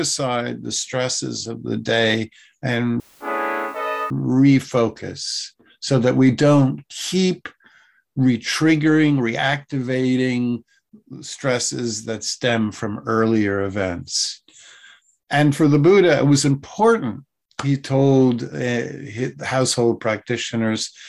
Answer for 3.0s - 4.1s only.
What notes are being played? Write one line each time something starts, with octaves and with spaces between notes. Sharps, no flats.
A3 B3 C#4 D4 E4 G#4
C#4 A4 B4 D#5